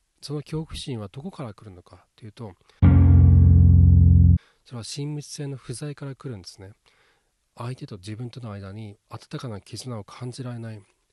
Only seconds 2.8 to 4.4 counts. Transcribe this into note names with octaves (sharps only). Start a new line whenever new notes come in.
C2 F2 A#3 C#4